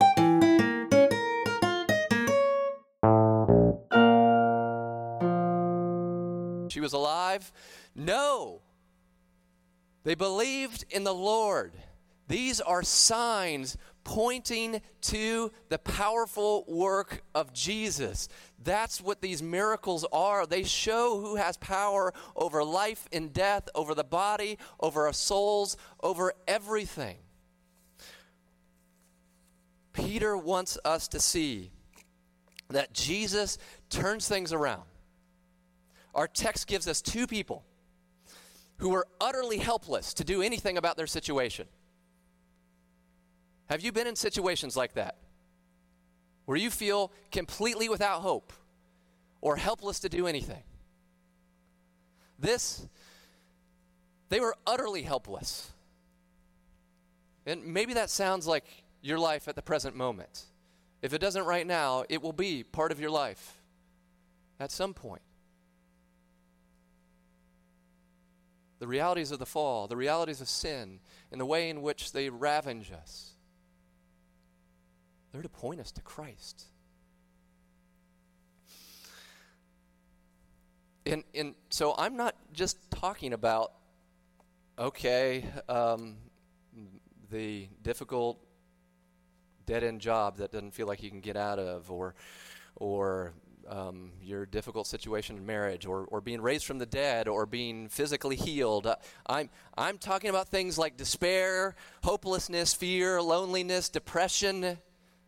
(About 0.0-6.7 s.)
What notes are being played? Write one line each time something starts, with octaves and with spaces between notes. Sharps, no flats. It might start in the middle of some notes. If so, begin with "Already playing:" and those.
G5
E3
E4
A#3
C#4
A#4
A#4
F4
D#5
A#3
C#5
A2
A#1
A#2 A#4 F5 F#6
F3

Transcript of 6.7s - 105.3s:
she was alive? No. They believed in the Lord. These are signs pointing to the powerful work of Jesus. That's what these miracles are. They show who has power over life and death, over the body, over our souls, over everything. Peter wants us to see that Jesus turns things around. Our text gives us two people who were utterly helpless to do anything about their situation. Have you been in situations like that? Where you feel completely without hope or helpless to do anything? This, they were utterly helpless. And maybe that sounds like your life at the present moment. If it doesn't right now, it will be part of your life at some point. the realities of the fall, the realities of sin, and the way in which they ravage us. They're to point us to Christ. And, and so I'm not just talking about, okay, um, the difficult dead end job that doesn't feel like you can get out of, or, or um, your difficult situation in marriage or, or being raised from the dead or being physically healed. Uh, I'm, I'm talking about things like despair, hopelessness, fear, loneliness, depression,